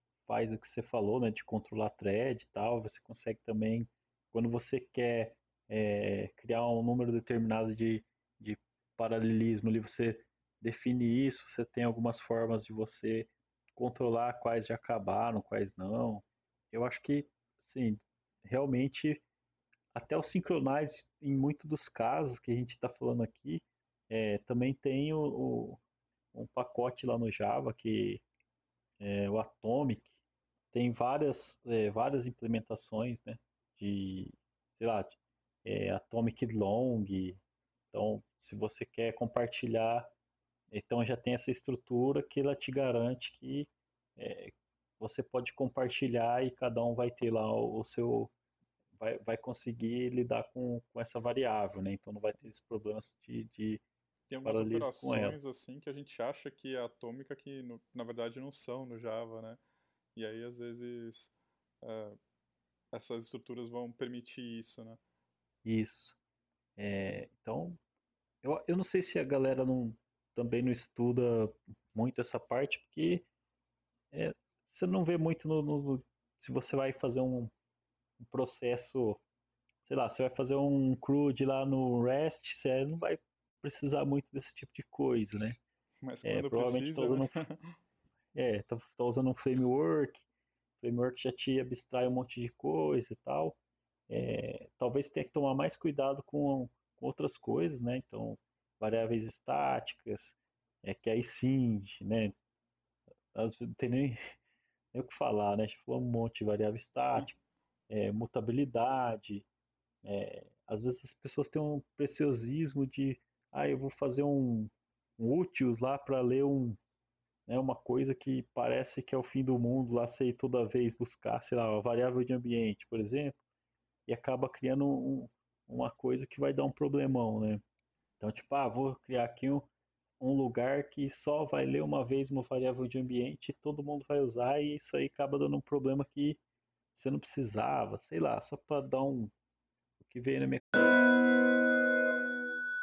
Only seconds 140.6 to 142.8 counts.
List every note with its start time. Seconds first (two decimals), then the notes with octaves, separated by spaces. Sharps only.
140.74 B3 E4 B4 C5 D#5 F#6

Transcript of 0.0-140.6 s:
faz o que você falou, né, de controlar thread e tal, você consegue também, quando você quer é, criar um número determinado de, de paralelismo ali, você define isso, você tem algumas formas de você controlar quais já acabaram, quais não. Eu acho que, sim, realmente, até o Synchronize, em muitos dos casos que a gente está falando aqui, é, também tem o, o, um pacote lá no Java que é o Atomic, tem várias, é, várias implementações né, de, sei lá, é, Atomic Long. Então, se você quer compartilhar, então já tem essa estrutura que ela te garante que é, você pode compartilhar e cada um vai ter lá o, o seu vai, vai conseguir lidar com, com essa variável, né? Então não vai ter esses problemas de, de tem algumas operações assim que a gente acha que é atômica que no, na verdade não são no Java, né? E aí, às vezes, é, essas estruturas vão permitir isso, né? Isso. É, então, eu, eu não sei se a galera não, também não estuda muito essa parte, porque é, você não vê muito no, no, se você vai fazer um, um processo, sei lá, você vai fazer um CRUD lá no REST, você não vai precisar muito desse tipo de coisa, né? Mas é, quando é, provavelmente precisa, tá usando, né? é, tá, tá, usando um framework, o framework já te abstrai um monte de coisa e tal. É, talvez tenha que tomar mais cuidado com, com, outras coisas, né? Então, variáveis estáticas, é que aí sim, né? As, não tem nem, nem o que falar, né? A gente falou um monte de variável estática, é, mutabilidade. É, às vezes as pessoas têm um preciosismo de, ah, eu vou fazer um, um úteis lá para ler um, né, uma coisa que parece que é o fim do mundo, lá sei toda vez buscar, sei lá, uma variável de ambiente, por exemplo, e acaba criando um, uma coisa que vai dar um problemão, né? Então, tipo, ah, vou criar aqui um, um lugar que só vai ler uma vez uma variável de ambiente todo mundo vai usar e isso aí acaba dando um problema que você não precisava, sei lá, só para dar um o que veio na minha